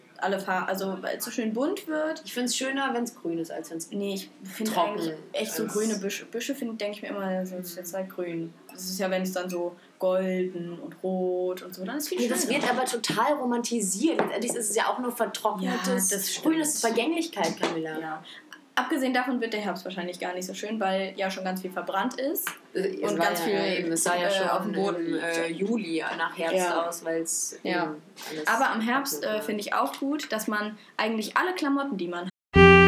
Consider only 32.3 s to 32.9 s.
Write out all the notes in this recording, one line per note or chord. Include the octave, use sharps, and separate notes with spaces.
F2 G4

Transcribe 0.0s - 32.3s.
Alle Farben, also weil es so schön bunt wird. Ich finde es schöner, wenn es grün ist, als wenn es Nee, ich finde Trocken eigentlich echt so grüne Büsche. Büsche finde denke ich mir immer, ist jetzt halt grün. Das ist ja, wenn es dann so golden und rot und so, dann ist viel Ja, schöner. das wird aber total romantisiert. Letztendlich ist es ja auch nur vertrocknetes Ja, das stimmt. Vergänglichkeit, Camilla. ja. Abgesehen davon wird der Herbst wahrscheinlich gar nicht so schön, weil ja schon ganz viel verbrannt ist. Äh, es Und ganz ja, viel, eben, es sah ja äh, schon auf dem Boden liegt. äh, Juli nach Herbst Ja. aus, weil es Ja. Aber am Herbst äh, finde ich auch gut, dass man eigentlich alle Klamotten, die man